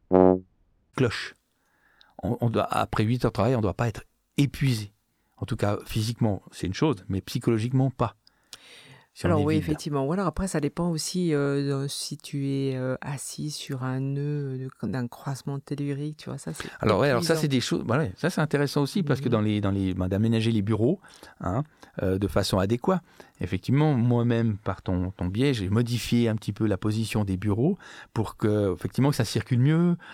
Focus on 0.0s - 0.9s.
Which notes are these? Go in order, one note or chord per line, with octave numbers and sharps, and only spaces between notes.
F#2